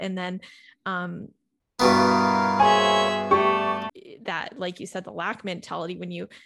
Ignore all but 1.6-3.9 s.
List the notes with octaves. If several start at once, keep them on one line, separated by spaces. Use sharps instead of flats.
G2 B2 B3 E4 A#4 F5
A#3 G#4 C5 C#5 E5 G#5
A3 G4 D5 C#6